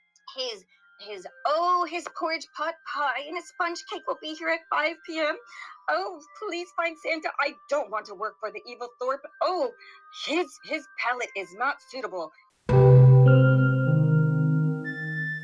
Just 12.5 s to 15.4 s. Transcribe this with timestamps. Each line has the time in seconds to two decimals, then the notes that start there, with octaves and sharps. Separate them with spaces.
12.69 C3 G#3 G4 B4
13.26 C4 F6
13.86 D#3
14.84 A6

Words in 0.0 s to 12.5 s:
his his oh his porridge pot pie and his sponge cake will be here at 5 p.m. Oh, please find Santa. I don't want to work for the evil Thorpe. Oh, his his palate is not suitable.